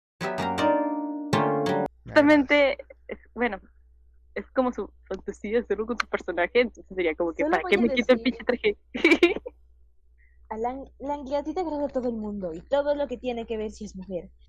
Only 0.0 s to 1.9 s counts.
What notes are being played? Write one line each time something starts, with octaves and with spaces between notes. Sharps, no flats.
F#3 B3 G4 E5
F#2 A#3 A#4 A#5
D4 D#4 F4 A#4 D5
D3 A3 A#3 C#4 F4 G4
F#3 G3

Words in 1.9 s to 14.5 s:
me agradas. Justamente, es, bueno, es como su fantasía hacerlo con su personaje, entonces sería como que, Solo ¿para qué me quito el pinche traje? A Lang, Langley, a ti te agrada todo el mundo y todo lo que tiene que ver si es mujer.